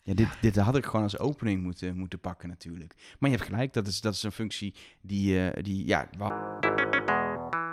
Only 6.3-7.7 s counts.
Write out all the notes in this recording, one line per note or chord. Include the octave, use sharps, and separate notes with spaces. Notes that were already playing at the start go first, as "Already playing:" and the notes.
Already playing: G#1 G#2 E3
G#1 G#2 E3 E4
C#4
C#4
E2 B2 G#3
E3